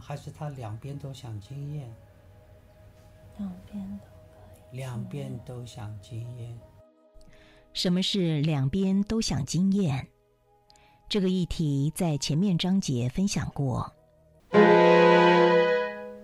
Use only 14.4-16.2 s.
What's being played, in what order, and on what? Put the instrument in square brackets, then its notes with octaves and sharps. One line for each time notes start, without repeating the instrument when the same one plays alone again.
[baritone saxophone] F3 [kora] G#3 [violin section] B4 D#5 G#5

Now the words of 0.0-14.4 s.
还是他两边都想经验？两边都可以。两边都想经验。什么是两边都想经验？这个议题在前面章节分享过。